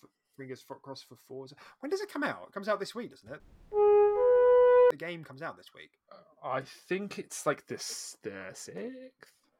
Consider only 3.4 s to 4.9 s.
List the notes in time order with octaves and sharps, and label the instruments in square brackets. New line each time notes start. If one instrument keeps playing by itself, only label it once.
[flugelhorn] G#4
B4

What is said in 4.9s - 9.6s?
The game comes out this week. Uh, I think it's like this the sixth.